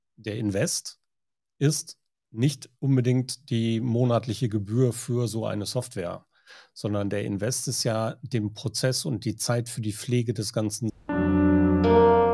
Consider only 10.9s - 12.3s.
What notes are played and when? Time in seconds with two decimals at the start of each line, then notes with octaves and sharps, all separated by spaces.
11.09 F2 F#3 D4
11.84 A#3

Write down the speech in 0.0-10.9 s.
Der Invest ist nicht unbedingt die monatliche Gebühr für so eine Software sondern der Invest ist ja dem Prozess und die Zeit für die Pflege des ganzen